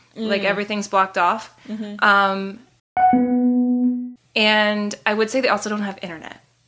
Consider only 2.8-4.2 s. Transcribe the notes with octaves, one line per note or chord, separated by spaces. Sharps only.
F#5
B3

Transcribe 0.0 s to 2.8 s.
Like everything's blocked off. Um,